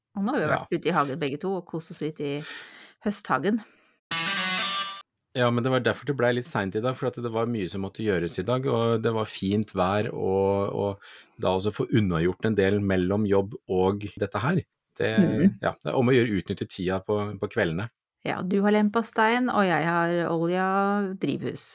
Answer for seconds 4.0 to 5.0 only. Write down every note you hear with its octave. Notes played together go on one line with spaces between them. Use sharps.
E3
G3
F#3
A3
G3